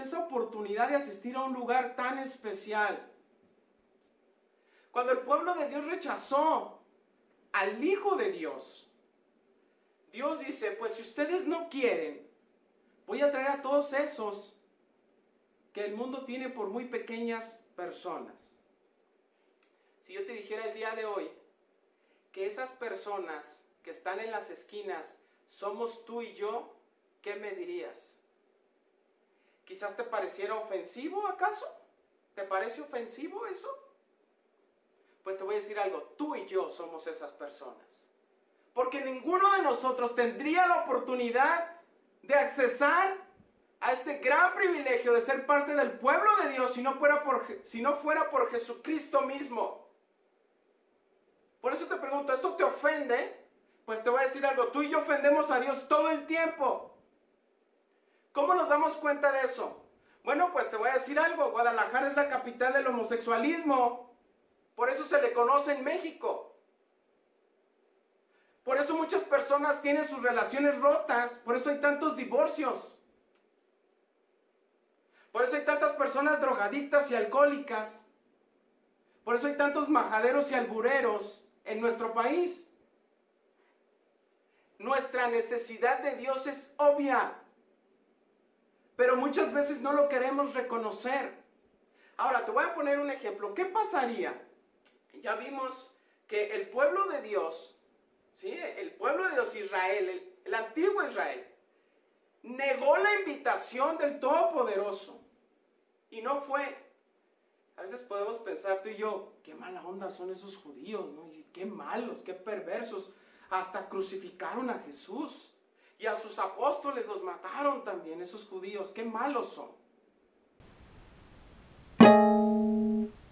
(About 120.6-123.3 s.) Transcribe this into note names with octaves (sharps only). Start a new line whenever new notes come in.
A3 G#4 D#5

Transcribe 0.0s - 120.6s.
esa oportunidad de asistir a un lugar tan especial. Cuando el pueblo de Dios rechazó al Hijo de Dios, Dios dice, pues si ustedes no quieren, voy a traer a todos esos que el mundo tiene por muy pequeñas personas. Si yo te dijera el día de hoy que esas personas que están en las esquinas somos tú y yo, ¿qué me dirías? Quizás te pareciera ofensivo, ¿acaso? ¿Te parece ofensivo eso? Pues te voy a decir algo, tú y yo somos esas personas. Porque ninguno de nosotros tendría la oportunidad de accesar a este gran privilegio de ser parte del pueblo de Dios si no fuera por, si no fuera por Jesucristo mismo. Por eso te pregunto, ¿esto te ofende? Pues te voy a decir algo, tú y yo ofendemos a Dios todo el tiempo. ¿Cómo nos damos cuenta de eso? Bueno, pues te voy a decir algo, Guadalajara es la capital del homosexualismo, por eso se le conoce en México. Por eso muchas personas tienen sus relaciones rotas, por eso hay tantos divorcios. Por eso hay tantas personas drogadictas y alcohólicas. Por eso hay tantos majaderos y albureros en nuestro país. Nuestra necesidad de Dios es obvia, pero muchas veces no lo queremos reconocer. Ahora, te voy a poner un ejemplo. ¿Qué pasaría? Ya vimos que el pueblo de Dios ¿sí? el pueblo de Dios, Israel, el, antiguo Israel, negó la invitación del Todopoderoso y no fue. A veces podemos pensar tú y yo, qué mala onda son esos judíos, ¿no? Y qué malos, qué perversos. Hasta crucificaron a Jesús y a sus apóstoles los mataron también, esos judíos, qué malos son.